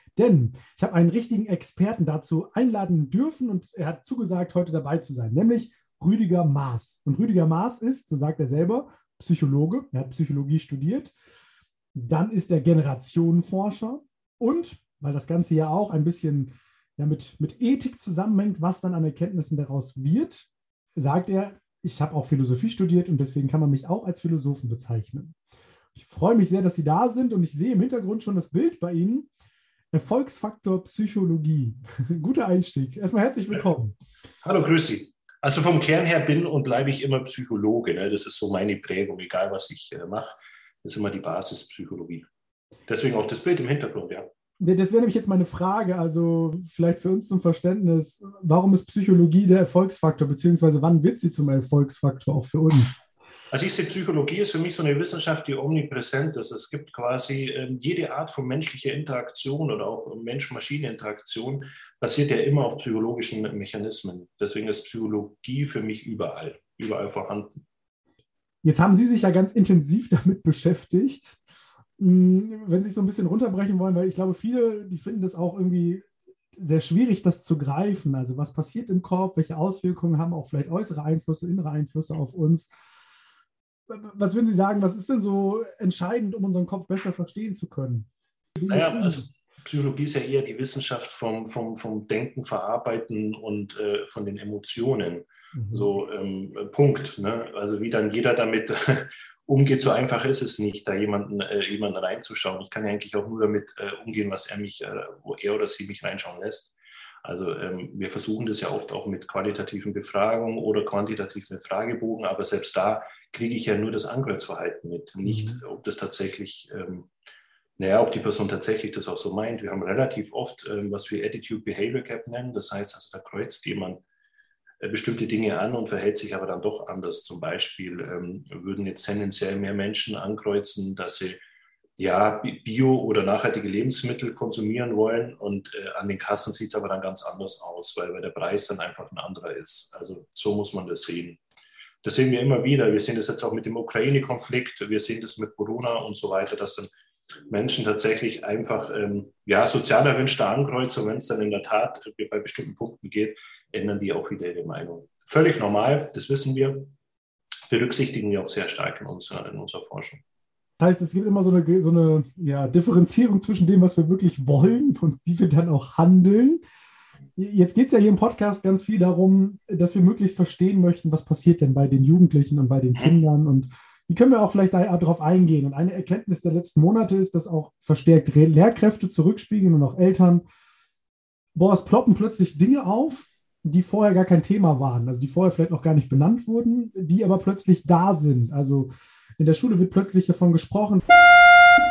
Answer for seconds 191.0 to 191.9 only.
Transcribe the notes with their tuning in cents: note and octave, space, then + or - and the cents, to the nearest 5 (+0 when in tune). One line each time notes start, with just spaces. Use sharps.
F5 +15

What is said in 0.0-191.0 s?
Denn ich habe einen richtigen Experten dazu einladen dürfen und er hat zugesagt, heute dabei zu sein, nämlich Rüdiger Maas. Und Rüdiger Maas ist, so sagt er selber, Psychologe. Er hat Psychologie studiert. Dann ist er Generationenforscher und, weil das Ganze ja auch ein bisschen ja, mit, mit Ethik zusammenhängt, was dann an Erkenntnissen daraus wird, sagt er, ich habe auch Philosophie studiert und deswegen kann man mich auch als Philosophen bezeichnen. Ich freue mich sehr, dass Sie da sind und ich sehe im Hintergrund schon das Bild bei Ihnen. Erfolgsfaktor Psychologie. Guter Einstieg. Erstmal herzlich willkommen. Hallo, grüß Sie. Also vom Kern her bin und bleibe ich immer Psychologe. Ne? Das ist so meine Prägung, egal was ich äh, mache. Das ist immer die Basis Psychologie. Deswegen auch das Bild im Hintergrund, ja. Das wäre nämlich jetzt meine Frage, also vielleicht für uns zum Verständnis, warum ist Psychologie der Erfolgsfaktor, beziehungsweise wann wird sie zum Erfolgsfaktor auch für uns? Also ich sehe, Psychologie ist für mich so eine Wissenschaft, die omnipräsent ist. Es gibt quasi ähm, jede Art von menschlicher Interaktion oder auch Mensch-Maschine-Interaktion basiert ja immer auf psychologischen Mechanismen. Deswegen ist Psychologie für mich überall, überall vorhanden. Jetzt haben Sie sich ja ganz intensiv damit beschäftigt. Hm, wenn Sie es so ein bisschen runterbrechen wollen, weil ich glaube, viele, die finden das auch irgendwie sehr schwierig, das zu greifen. Also was passiert im Korb, welche Auswirkungen haben auch vielleicht äußere Einflüsse, innere Einflüsse auf uns. Was würden Sie sagen, was ist denn so entscheidend, um unseren Kopf besser verstehen zu können? Naja, also Psychologie ist ja eher die Wissenschaft vom, vom, vom Denken, Verarbeiten und äh, von den Emotionen. Mhm. So, ähm, Punkt. Ne? Also wie dann jeder damit umgeht, so einfach ist es nicht, da jemanden, äh, jemanden reinzuschauen. Ich kann ja eigentlich auch nur damit äh, umgehen, was er mich, äh, wo er oder sie mich reinschauen lässt. Also ähm, wir versuchen das ja oft auch mit qualitativen Befragungen oder quantitativen Fragebogen, aber selbst da kriege ich ja nur das Ankreuzverhalten mit, nicht mhm. ob das tatsächlich, ähm, naja, ob die Person tatsächlich das auch so meint. Wir haben relativ oft, ähm, was wir Attitude Behavior Gap nennen, das heißt, also da kreuzt jemand äh, bestimmte Dinge an und verhält sich aber dann doch anders. Zum Beispiel ähm, würden jetzt tendenziell mehr Menschen ankreuzen, dass sie ja bio- oder nachhaltige Lebensmittel konsumieren wollen und äh, an den Kassen sieht es aber dann ganz anders aus, weil, weil der Preis dann einfach ein anderer ist. Also so muss man das sehen. Das sehen wir immer wieder. Wir sehen das jetzt auch mit dem Ukraine-Konflikt, wir sehen das mit Corona und so weiter, dass dann Menschen tatsächlich einfach ähm, ja, sozial erwünschte Ankreuze, wenn es dann in der Tat bei bestimmten Punkten geht, ändern die auch wieder ihre Meinung. Völlig normal, das wissen wir. Berücksichtigen wir auch sehr stark in unserer, in unserer Forschung. Das heißt, es gibt immer so eine, so eine ja, Differenzierung zwischen dem, was wir wirklich wollen und wie wir dann auch handeln. Jetzt geht es ja hier im Podcast ganz viel darum, dass wir möglichst verstehen möchten, was passiert denn bei den Jugendlichen und bei den mhm. Kindern und wie können wir auch vielleicht darauf eingehen. Und eine Erkenntnis der letzten Monate ist, dass auch verstärkt Lehrkräfte zurückspiegeln und auch Eltern, boah, es ploppen plötzlich Dinge auf, die vorher gar kein Thema waren, also die vorher vielleicht noch gar nicht benannt wurden, die aber plötzlich da sind. Also in der Schule wird plötzlich davon gesprochen,